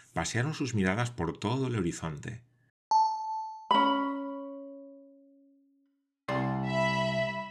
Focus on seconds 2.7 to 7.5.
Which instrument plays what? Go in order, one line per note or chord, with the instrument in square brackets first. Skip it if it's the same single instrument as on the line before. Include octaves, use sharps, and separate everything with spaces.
[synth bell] A5
[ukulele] C#4 B5
[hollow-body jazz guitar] C2 D5 C6
[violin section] E5 B5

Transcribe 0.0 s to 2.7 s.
pasearon sus miradas por todo el horizonte.